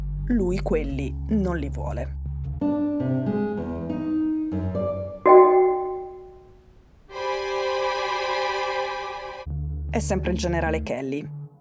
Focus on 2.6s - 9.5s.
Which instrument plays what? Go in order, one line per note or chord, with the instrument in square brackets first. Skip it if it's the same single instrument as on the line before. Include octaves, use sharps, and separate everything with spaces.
[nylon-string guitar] D4
C3
G#3
E2
D#4
F#2
D5
[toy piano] F#4 D#5 G5
[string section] G4 C5 D5 G#5 B5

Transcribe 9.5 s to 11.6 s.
È sempre il generale Kelly,